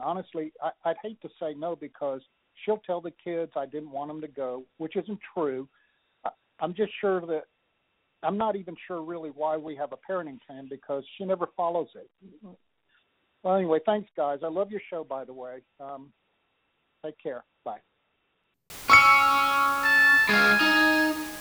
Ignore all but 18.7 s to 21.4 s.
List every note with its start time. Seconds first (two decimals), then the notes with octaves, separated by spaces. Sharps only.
18.90 C#4 C#6 E6 C#7
19.84 A5
20.29 G#3 F5 G#5
20.61 D#4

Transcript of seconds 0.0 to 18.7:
Honestly, I, I'd hate to say no because she'll tell the kids I didn't want them to go, which isn't true. I, I'm just sure that I'm not even sure really why we have a parenting plan because she never follows it. Well, anyway, thanks, guys. I love your show, by the way. Um, take care. Bye.